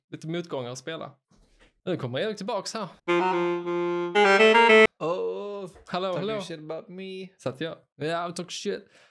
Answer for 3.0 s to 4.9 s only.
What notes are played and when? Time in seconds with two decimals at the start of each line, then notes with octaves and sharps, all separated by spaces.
3.08 F3
3.20 F#3
3.32 F3
3.66 F3
4.15 G#3
4.25 G3
4.39 A3
4.54 A#3
4.69 A3